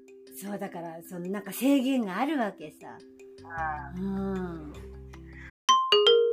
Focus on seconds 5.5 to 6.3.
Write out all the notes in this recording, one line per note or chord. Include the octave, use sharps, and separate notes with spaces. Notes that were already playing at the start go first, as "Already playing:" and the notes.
C6
G#4
A#4